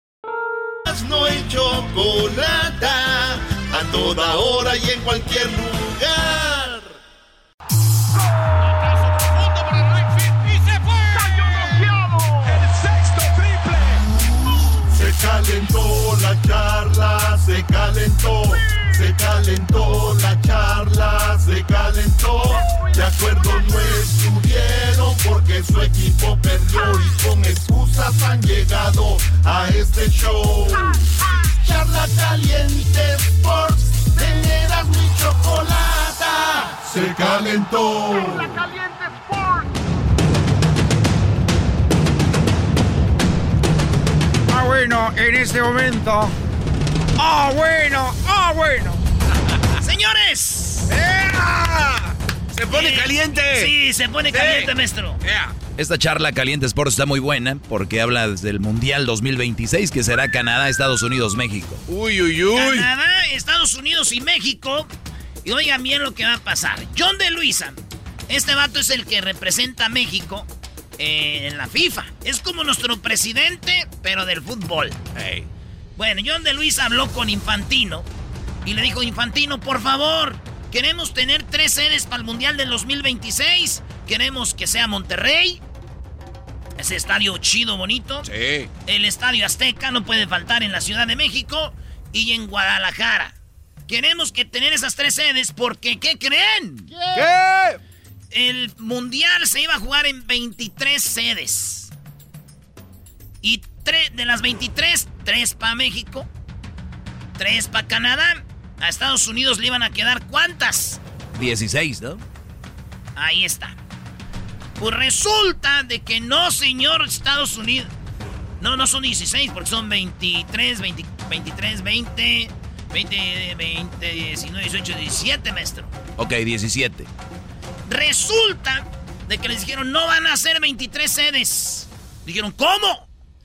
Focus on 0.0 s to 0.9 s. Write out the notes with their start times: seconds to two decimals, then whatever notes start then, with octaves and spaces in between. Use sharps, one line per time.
0.24 A4 A#4